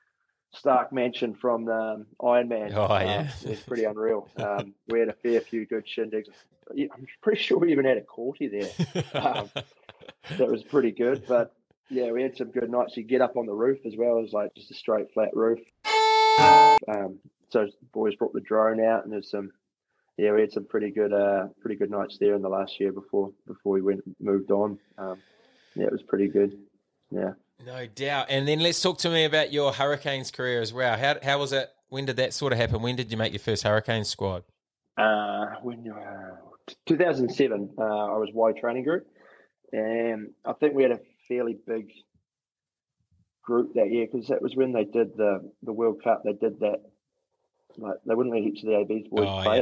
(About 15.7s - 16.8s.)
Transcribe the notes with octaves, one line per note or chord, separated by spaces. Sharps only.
A4
D#3 D4 D#4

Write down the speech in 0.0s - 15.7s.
Stark Mansion from um, Iron Man. Oh, Um, yeah. it was pretty unreal. Um, we had a fair few good shindigs. I'm pretty sure we even had a courty there. Um, that was pretty good. But yeah, we had some good nights. You get up on the roof as well. It was like just a straight flat roof.